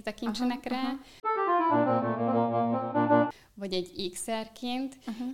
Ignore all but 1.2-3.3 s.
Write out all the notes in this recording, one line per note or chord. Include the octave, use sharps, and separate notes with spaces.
A4
G4
F4
E4
A#2 D4
A#2 C4
A#2 A3
A#2 A#3
C4
A#2 A#3
A#2
A#3
A#2
C4
A#2
A#2 D4
A#2 D4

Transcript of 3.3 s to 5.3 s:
vagy egy ékszerként, uh-huh.